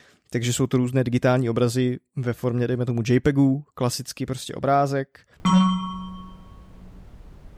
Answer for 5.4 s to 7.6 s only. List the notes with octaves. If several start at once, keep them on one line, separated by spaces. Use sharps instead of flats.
F#3 C#6 G7